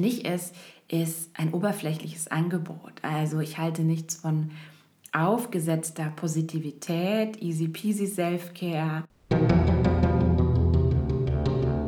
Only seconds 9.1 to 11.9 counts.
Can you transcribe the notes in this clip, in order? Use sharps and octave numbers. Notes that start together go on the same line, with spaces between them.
B2 D#3 F3
E2 E3 F#3
B2 F3 G3
E2 F3 G3
B2 F3 G3
E2
B2
E2
C3
D2
C3
D2
C3
D2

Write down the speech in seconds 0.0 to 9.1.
nicht ist, ist ein oberflächliches Angebot. Also ich halte nichts von aufgesetzter Positivität, easy peasy Self-Care,